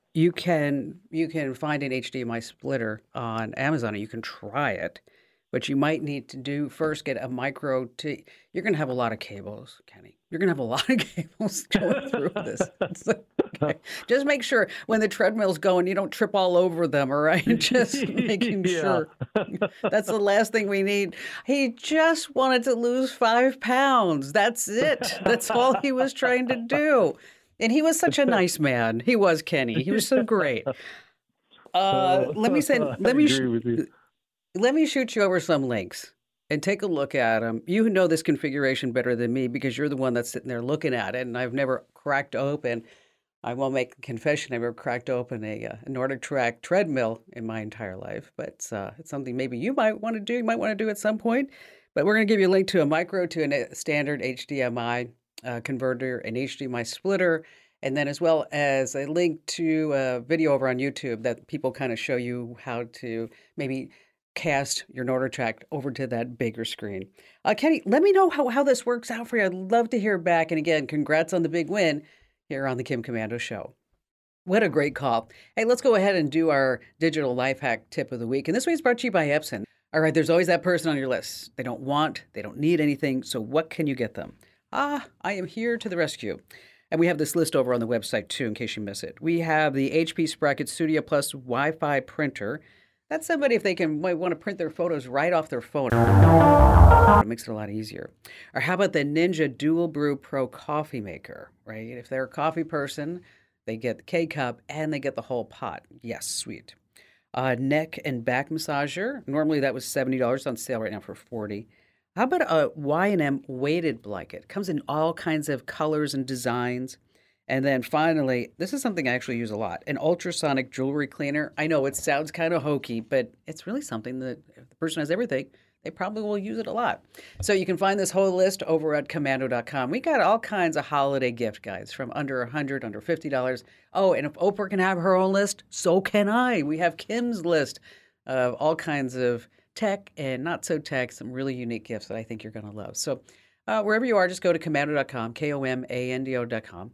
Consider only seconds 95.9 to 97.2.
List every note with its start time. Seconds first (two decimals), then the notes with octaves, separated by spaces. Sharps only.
95.92 A#2
96.07 G2
96.22 E3
96.40 D4
96.58 C2
96.73 F2
96.91 A#4
97.08 G#3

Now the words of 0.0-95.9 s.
You can you can find an HDMI splitter on Amazon, and you can try it. But you might need to do first get a micro. T- you're going to have a lot of cables, Kenny. You're going to have a lot of cables going through this. okay. Just make sure when the treadmill's going, you don't trip all over them. All right, just making Yeah. sure. That's the last thing we need. He just wanted to lose five pounds. That's it. That's all he was trying to do. And he was such a nice man. He was Kenny. He was so great. Uh, let me send. Let me sh- with you. let me shoot you over some links and take a look at them. You know this configuration better than me because you're the one that's sitting there looking at it, and I've never cracked open. I won't make a confession. I've never cracked open a, uh, a NordicTrack treadmill in my entire life, but uh, it's something maybe you might want to do. You might want to do at some point. But we're going to give you a link to a micro to a standard HDMI uh, converter, an HDMI splitter, and then as well as a link to a video over on YouTube that people kind of show you how to maybe cast your NordicTrack over to that bigger screen. Uh, Kenny, let me know how, how this works out for you. I'd love to hear back. And again, congrats on the big win here on the Kim Komando Show. What a great call. Hey, let's go ahead and do our digital life hack tip of the week. And this week's brought to you by Epson. All right, there's always that person on your list. They don't want, they don't need anything. So what can you get them? Ah, I am here to the rescue. And we have this list over on the website too, in case you miss it. We have the HP Sprocket Studio Plus Wi Fi printer. That's somebody if they can might want to print their photos right off their phone.